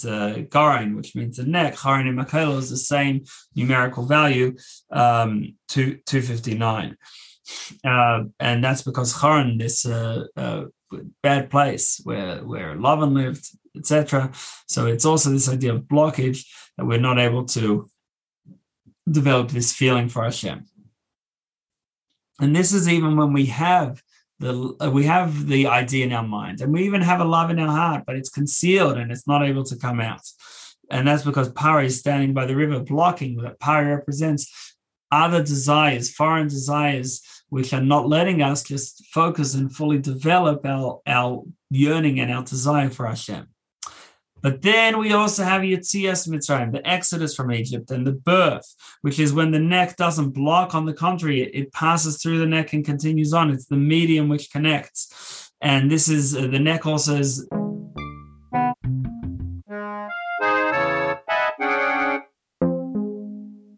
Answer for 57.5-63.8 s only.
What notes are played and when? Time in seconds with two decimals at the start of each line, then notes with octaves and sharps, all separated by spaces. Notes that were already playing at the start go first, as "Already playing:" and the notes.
57.51 C#3 E3 G#3
57.96 D2 D6 C7
58.53 C3 D#3 B3
58.84 C3
59.05 A#3
59.23 F2
59.40 F2
59.69 G#3
60.09 F5
60.40 D#4 G#4 C5
60.72 E2 C#3 C#5 A5 E6
61.29 D#5 E5 F#5 G#5 A5 B5
61.60 C#4 D4 G#4 F#5 G5
62.62 F3 C4
62.95 G#3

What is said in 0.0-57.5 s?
uh, Garon, which means the neck. Haran in Makelo is the same numerical value, um, two two fifty nine, uh, and that's because Haran, this uh, uh, bad place where where Lavan lived, etc. So it's also this idea of blockage that we're not able to develop this feeling for Hashem. And this is even when we have the uh, we have the idea in our mind and we even have a love in our heart but it's concealed and it's not able to come out. And that's because Pharaoh is standing by the river blocking that Pharaoh represents. Other desires foreign desires which are not letting us just focus and fully develop our our yearning and our desire for Hashem But then we also have Yetzias Mitzrayim, the exodus from Egypt, and the birth, which is when the neck doesn't block. On the contrary, it, passes through the neck and continues on. It's the medium which connects. And this is uh, the neck also is,